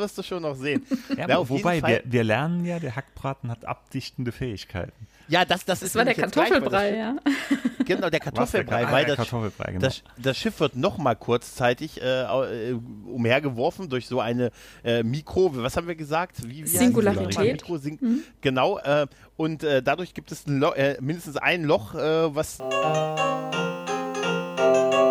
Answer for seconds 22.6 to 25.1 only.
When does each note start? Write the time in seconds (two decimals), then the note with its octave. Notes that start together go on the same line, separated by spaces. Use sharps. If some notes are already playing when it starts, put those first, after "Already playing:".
Already playing: C3
22.71 C#5
22.82 D#3
22.95 D#5
23.17 C4 C#5
23.53 F3 A#4
23.87 C4 G#4
24.15 G#4
24.23 F3 A#4
24.58 C3 A#4
24.74 C5
24.92 C3 C#5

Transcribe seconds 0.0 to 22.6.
wirst du schon noch sehen. Ja, ja wobei, wir, wir lernen ja, der Hackbraten hat abdichtende Fähigkeiten. Ja, das, das, das ist war der Kartoffelbrei, gleich, ja. Genau, der Kartoffelbrei, der, weil das, Kartoffelbrei, genau. das, das, Schiff wird nochmal kurzzeitig äh, äh, umhergeworfen durch so eine äh, Mikro, was haben wir gesagt? Wie, wie Singularität. Mikro, Sing mhm. Genau, äh, und äh, dadurch gibt es ein äh, mindestens ein Loch, was,